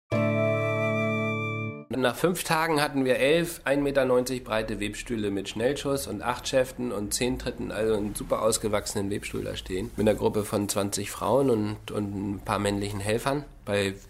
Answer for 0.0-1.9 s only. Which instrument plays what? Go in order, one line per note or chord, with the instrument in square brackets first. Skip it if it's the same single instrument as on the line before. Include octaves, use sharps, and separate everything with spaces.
[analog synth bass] A2 [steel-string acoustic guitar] D3 A3 [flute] E5 [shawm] D6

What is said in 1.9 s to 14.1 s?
Nach fünf Tagen hatten wir elf 1,90 Meter breite Webstühle mit Schnellschuss und acht Schäften und zehn Tritten, also einen super ausgewachsenen Webstuhl da stehen. Mit einer Gruppe von 20 Frauen und, und ein paar männlichen Helfern bei